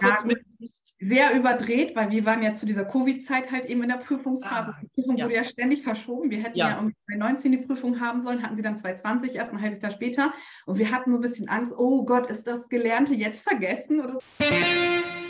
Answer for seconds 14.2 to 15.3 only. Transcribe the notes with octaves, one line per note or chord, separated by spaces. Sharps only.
D4
F3
F4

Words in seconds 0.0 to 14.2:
kurz ja, mit. Sehr überdreht, weil wir waren ja zu dieser Covid-Zeit halt eben in der Prüfungsphase. Ah, die Prüfung ja. wurde ja ständig verschoben. Wir hätten ja, ja um 2019 die Prüfung haben sollen, hatten sie dann 2020, erst ein halbes Jahr später. Und wir hatten so ein bisschen Angst, oh Gott, ist das Gelernte jetzt vergessen oder